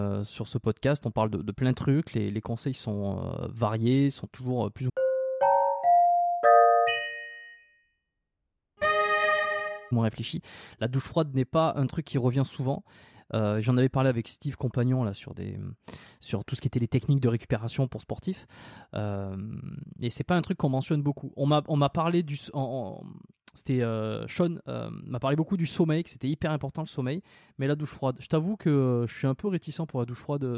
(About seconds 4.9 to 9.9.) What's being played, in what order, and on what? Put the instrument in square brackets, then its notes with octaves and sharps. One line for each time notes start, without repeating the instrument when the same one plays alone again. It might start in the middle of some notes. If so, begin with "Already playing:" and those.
[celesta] C5
C#5 G5 A5 A#5
F5
A#4 D5 F5 D#6 G6 A6
A#6 D#7 F#7
[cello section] G#4 D#5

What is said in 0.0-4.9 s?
sur ce podcast. On parle de, plein de trucs, les, les conseils sont variés, sont toujours plus ou